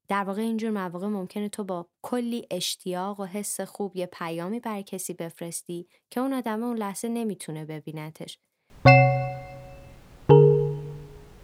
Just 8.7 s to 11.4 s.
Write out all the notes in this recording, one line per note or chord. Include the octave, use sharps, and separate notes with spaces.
C3 C#5 F#5 C7 E7
D3 G#4 A#4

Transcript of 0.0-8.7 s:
در واقع اینجور مواقع ممکنه تو با کلی اشتیاق و حس خوب یه پیامی برا کسی بفرستی که اون آدم اون لحظه نمی‌تونه ببینتش.